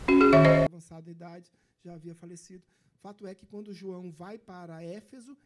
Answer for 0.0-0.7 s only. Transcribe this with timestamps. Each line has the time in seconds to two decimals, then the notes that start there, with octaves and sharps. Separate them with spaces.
0.08 C#4 F#4
0.21 G#4
0.33 D#3 C#5 E5
0.45 C5 D#5